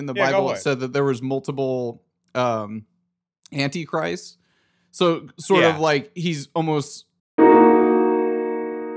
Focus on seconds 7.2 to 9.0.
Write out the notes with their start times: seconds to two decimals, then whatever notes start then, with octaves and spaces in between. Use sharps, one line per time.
7.38 A#3 D#4 F#4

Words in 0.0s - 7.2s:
in the Yeah, Bible it said that there was multiple um antichrists. So sort of like he's almost